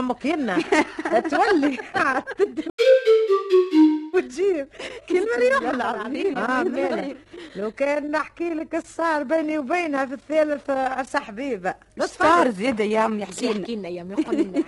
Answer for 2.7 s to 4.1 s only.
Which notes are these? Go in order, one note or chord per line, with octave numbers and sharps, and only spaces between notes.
A#4
C5
A4
G4
F#4
D#4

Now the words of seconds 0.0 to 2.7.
مكينة تولي. تدي